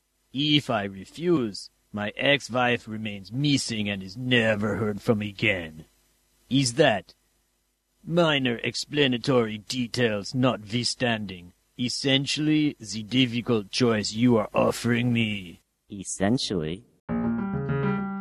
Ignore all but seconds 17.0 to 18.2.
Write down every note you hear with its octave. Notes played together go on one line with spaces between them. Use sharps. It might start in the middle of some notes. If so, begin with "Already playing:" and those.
A#1
A#2
G3
C#3
C#3
G3
G3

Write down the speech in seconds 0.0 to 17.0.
If I refuse, my ex-wife remains missing and is never heard from again. Is that, minor explanatory details notwithstanding, essentially the difficult choice you are offering me? Essentially,